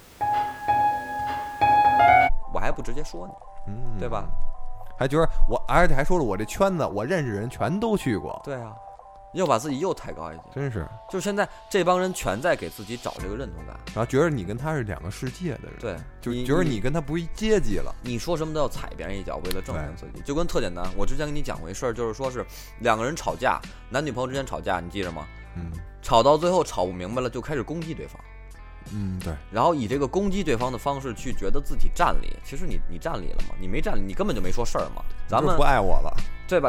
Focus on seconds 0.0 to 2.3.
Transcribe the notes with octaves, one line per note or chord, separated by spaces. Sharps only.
G#5
G#5
G#5
G#5
F5
F#5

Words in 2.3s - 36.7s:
我还不直接说你，嗯，对吧？？还觉得我，而且还说了我这圈子，我认识人全都去过，对啊，又把自己又抬高一级。真是。就现在这帮人全在给自己找这个认同感，然后觉得你跟他是两个世界的人，，对，就觉得你跟他不一阶级了。你说什么都要踩别人一脚，为了证明自己，就跟特简单。我之前跟你讲过一事儿，就是说是两个人吵架，男女朋友之间吵架，你记着吗？嗯吵到最后吵不明白了，就开始攻击对方，嗯，对，然后以这个攻击对方的方式去觉得自己占理。其实你你占理了吗？你没占理，你根本就没说事儿嘛。咱们不爱我了对吧？